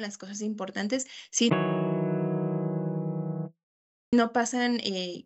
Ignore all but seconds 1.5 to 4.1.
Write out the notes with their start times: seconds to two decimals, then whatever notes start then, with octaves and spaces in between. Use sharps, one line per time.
1.51 D#3 E3 F#3 C#5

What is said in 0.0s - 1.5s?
de las cosas importantes. Si